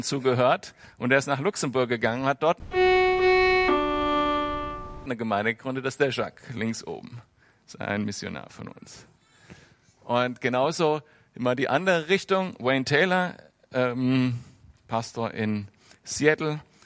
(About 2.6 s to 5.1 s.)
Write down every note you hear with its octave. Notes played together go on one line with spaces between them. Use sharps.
F#4
F#4
D4